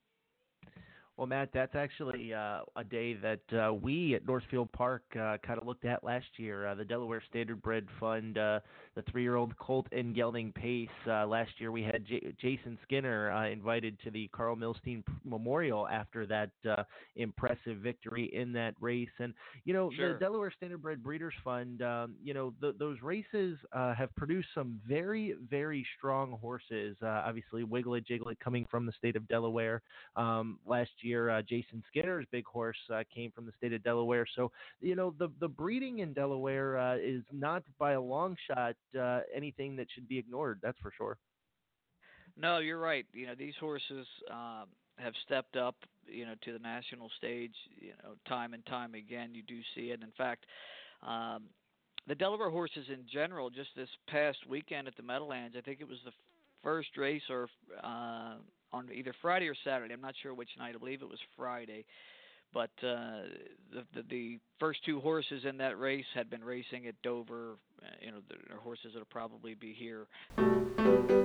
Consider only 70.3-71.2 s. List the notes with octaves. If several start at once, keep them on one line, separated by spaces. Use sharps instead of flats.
B2 G3 A3
A3
B2 G3 B3
G3 B3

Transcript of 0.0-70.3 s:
Well, Matt, that's actually uh, a day that uh, we at Northfield Park uh, kind of looked at last year. Uh, the Delaware Standardbred Fund, uh, the three-year-old Colt and Gelding Pace. Uh, last year we had J- Jason Skinner uh, invited to the Carl Milstein Memorial after that uh, impressive victory in that race. And you know, sure. the Delaware Standardbred Breeders' Fund, um, you know, the, those races uh, have produced some very, very strong horses. Uh, obviously, Wiggle It Jiggleit coming from the state of Delaware um, last year year. Uh, Jason Skinner's big horse uh, came from the state of Delaware. So, you know, the the breeding in Delaware uh, is not by a long shot uh, anything that should be ignored. That's for sure. No, you're right. You know, these horses um, have stepped up. You know, to the national stage. You know, time and time again, you do see it. In fact. Um, the Delaware horses in general, just this past weekend at the Meadowlands, I think it was the first race or uh, on either Friday or Saturday. I'm not sure which night. I believe it was Friday. But uh, the, the the first two horses in that race had been racing at Dover. Uh, you know, they're horses that'll probably be here